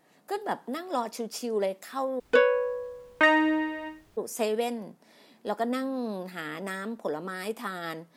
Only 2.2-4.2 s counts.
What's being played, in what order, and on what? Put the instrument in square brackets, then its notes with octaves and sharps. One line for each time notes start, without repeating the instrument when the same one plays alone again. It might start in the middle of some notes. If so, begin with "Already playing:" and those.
[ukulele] B4 C#5
[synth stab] D#4 A#5